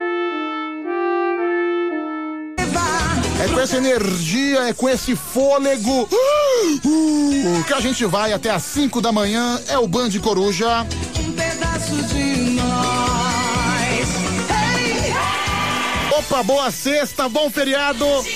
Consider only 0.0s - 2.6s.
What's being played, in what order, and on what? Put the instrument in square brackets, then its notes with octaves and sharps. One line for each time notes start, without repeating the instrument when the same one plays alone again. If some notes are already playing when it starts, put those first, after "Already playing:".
Already playing: [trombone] F4 [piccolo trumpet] A4
[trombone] D#4
[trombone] F4 [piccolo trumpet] G4
[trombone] F4 [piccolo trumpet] A4
[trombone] D#4 [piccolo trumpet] A4